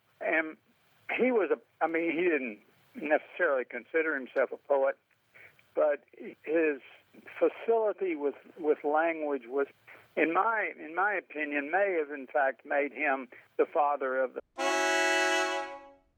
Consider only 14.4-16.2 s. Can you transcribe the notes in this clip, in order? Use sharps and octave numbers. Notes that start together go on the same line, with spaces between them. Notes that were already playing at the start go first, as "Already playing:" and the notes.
C#4 E4 F#4